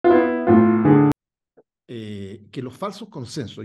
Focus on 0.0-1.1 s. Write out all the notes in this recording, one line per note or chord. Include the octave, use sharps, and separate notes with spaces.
F4
B3 E4
A2 F4
D3 G#4